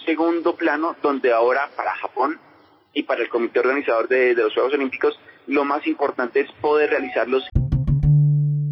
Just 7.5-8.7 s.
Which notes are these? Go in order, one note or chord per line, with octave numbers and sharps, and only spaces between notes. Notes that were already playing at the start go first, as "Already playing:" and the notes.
C3
C3
C#3
D3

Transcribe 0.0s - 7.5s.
segundo plano donde ahora para Japón y para el comité organizador de, los Juegos Olímpicos, lo más importante es poder realizarlos